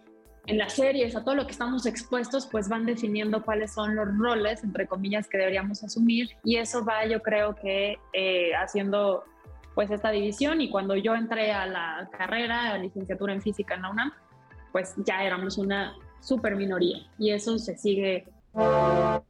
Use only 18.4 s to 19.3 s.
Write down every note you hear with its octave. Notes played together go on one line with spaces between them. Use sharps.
D2 F3 A3